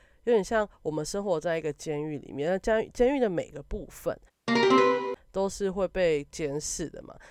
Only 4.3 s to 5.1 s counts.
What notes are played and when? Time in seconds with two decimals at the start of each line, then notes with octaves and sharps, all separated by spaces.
4.48 A#3
4.55 A#4
4.63 G4
4.70 C4
4.78 B4